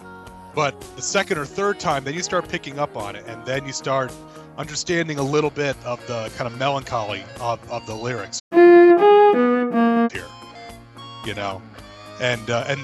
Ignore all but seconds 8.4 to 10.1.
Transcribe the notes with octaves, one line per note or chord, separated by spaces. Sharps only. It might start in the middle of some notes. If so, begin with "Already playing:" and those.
F4
G#4
B3
A#3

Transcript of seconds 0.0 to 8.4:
But the second or third time, then you start picking up on it, and then you start understanding a little bit of the kind of melancholy of, of the lyrics